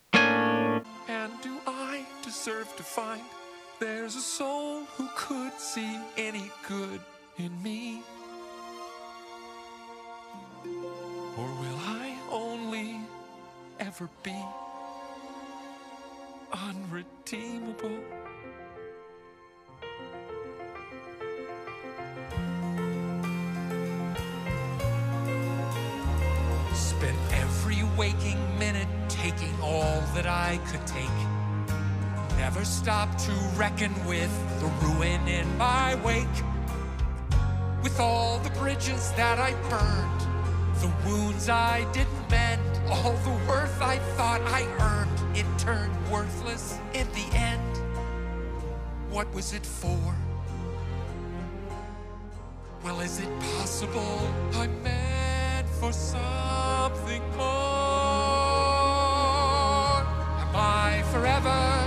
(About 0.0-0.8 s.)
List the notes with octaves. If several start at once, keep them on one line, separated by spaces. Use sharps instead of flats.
A2 A#3 C#4 D4 G#5